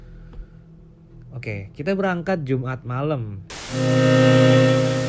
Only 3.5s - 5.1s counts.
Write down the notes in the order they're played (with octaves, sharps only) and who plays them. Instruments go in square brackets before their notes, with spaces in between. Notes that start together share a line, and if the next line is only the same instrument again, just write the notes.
[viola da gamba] B2 D#3 C4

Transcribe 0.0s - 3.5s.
Oke, kita berangkat Jumat malam.